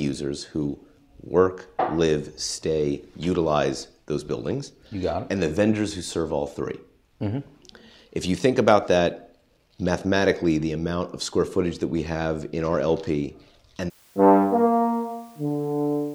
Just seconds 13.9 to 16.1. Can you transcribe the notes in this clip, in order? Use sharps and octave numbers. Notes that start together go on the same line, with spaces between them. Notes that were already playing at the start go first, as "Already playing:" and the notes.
G2
A#3
D3